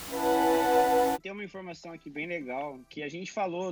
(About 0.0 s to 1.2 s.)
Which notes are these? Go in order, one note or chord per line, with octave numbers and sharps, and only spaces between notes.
C#4 E4 B4 F#5 A5